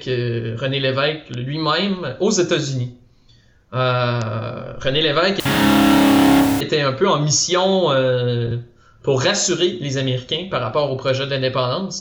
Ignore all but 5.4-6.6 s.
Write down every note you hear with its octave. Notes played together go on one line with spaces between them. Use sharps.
G#2 C#3